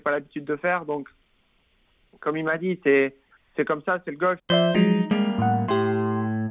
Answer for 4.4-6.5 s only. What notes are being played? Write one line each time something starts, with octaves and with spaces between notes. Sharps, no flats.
F3 C5 D5 E5
F3 F#3 G#3 D#4
G3 G#3 A#3
A2 F#5
A2 G4 C6